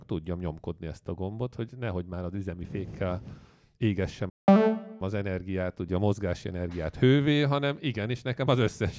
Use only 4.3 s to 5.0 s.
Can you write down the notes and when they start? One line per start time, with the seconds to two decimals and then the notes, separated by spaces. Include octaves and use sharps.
4.48 G3
4.56 A3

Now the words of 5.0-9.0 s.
az energiát, ugye a mozgási energiát hővé, hanem igenis nekem az összes